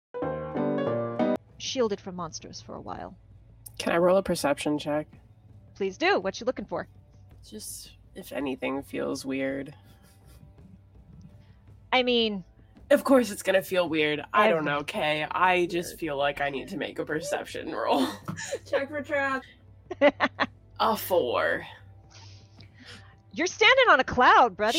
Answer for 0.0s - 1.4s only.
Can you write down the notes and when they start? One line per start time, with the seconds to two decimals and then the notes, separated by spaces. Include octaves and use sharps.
0.14 B4
0.22 D#2 C5
0.55 D3 G3 B3 D4
0.78 C#5
0.86 A#2 D5
1.19 G3 B3 D#4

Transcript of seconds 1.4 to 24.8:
shielded from monsters for a while. Can I roll a perception check? Please do. What you looking for? Just if anything feels weird. I mean, Of course, it's gonna feel weird. I don't know, Kay. I just feel like I need to make a perception roll. Check for trap. a four. you're standing on a cloud, buddy.